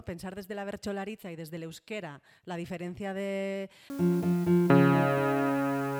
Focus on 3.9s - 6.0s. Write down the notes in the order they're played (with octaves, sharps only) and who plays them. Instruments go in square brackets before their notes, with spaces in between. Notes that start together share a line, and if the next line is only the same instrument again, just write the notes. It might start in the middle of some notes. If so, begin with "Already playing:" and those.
Already playing: [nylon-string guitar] C#4
F3
F3
F3
[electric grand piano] C#3 [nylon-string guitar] F3
[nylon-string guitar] D#4
D#4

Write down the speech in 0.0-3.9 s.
Pensar desde la bercholariza y desde el euskera la diferencia de,